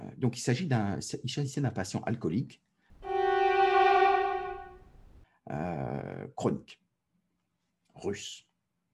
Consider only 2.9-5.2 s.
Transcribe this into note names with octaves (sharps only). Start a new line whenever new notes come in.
F#4 G4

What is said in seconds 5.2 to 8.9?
euh, chronique, russe.